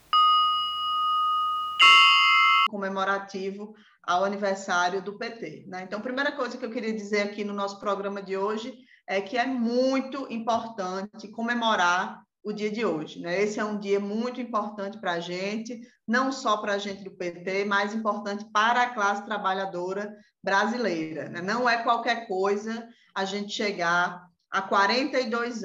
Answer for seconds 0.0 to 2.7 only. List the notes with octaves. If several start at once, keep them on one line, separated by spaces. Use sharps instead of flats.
D#6
C#6 E6 C7 F7 F#7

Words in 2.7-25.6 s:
comemorativo ao aniversário do PT. Né? Então, a primeira coisa que eu queria dizer aqui no nosso programa de hoje é que é muito importante comemorar o dia de hoje. Né? Esse é um dia muito importante para a gente, não só para a gente do PT, mas importante para a classe trabalhadora brasileira. Né? Não é qualquer coisa a gente chegar a 42